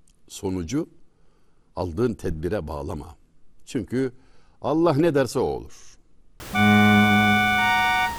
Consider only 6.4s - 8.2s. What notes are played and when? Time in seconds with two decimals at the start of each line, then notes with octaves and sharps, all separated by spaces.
6.54 G#2 F#5 D6
7.60 A#5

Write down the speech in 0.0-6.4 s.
Sonucu aldığın tedbire bağlama. Çünkü Allah ne derse o olur.